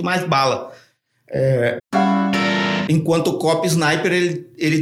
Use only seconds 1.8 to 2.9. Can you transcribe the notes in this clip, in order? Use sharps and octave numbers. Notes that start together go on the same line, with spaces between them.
G3 C#4 E4 F#4 F5 F#5
E2 A#2 F4 A4 A#4